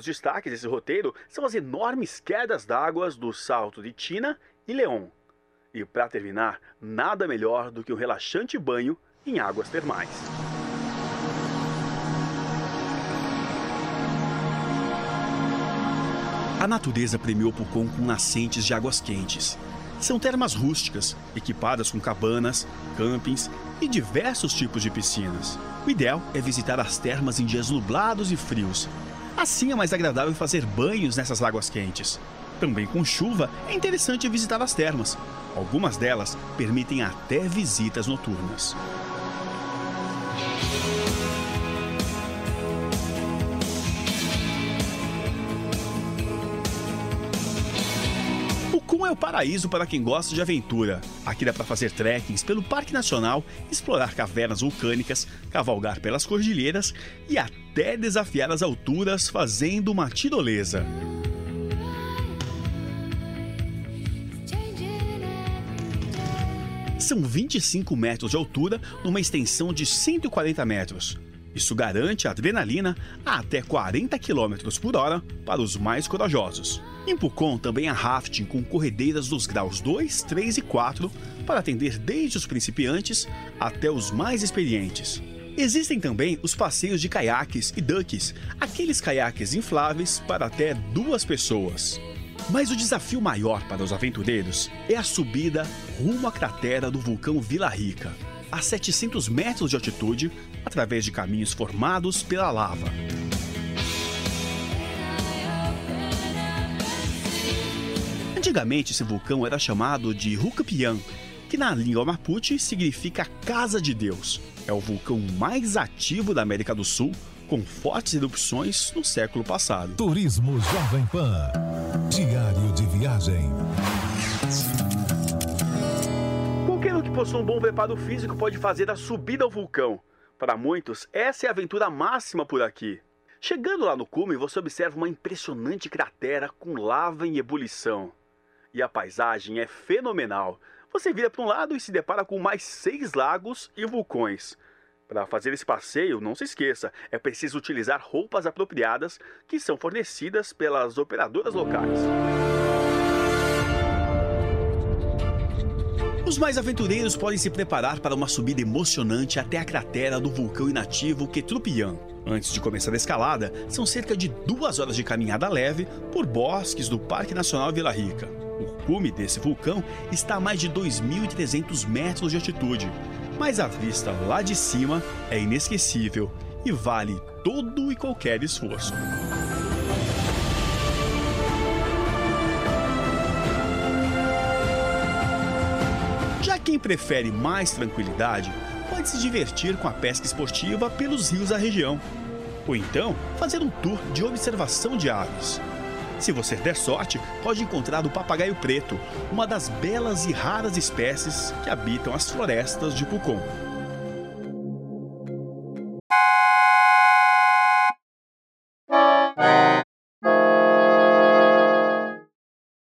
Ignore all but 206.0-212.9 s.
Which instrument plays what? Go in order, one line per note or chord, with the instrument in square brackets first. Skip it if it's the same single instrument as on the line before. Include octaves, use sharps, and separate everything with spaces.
[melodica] F#5 G#5 C6
[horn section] C#4 E4 D5
C3 D#3 F#3 D#4 F#5
[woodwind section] D#3 F3 A3 G#4